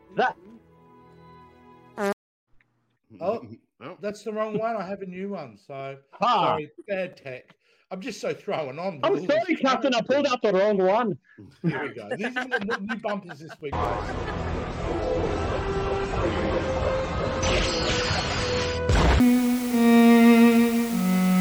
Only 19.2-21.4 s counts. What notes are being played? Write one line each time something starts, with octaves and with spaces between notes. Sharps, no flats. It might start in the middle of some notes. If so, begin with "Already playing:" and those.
Already playing: B3
A#3
F#3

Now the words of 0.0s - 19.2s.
That- Oh. oh. That's the wrong one. I have a new one. So Ha! Ah. sorry, bad tech. I'm just so throwing on. I'm sorry, Captain. I pulled out the wrong one. Here we go. These are the new bumpers this week. guys.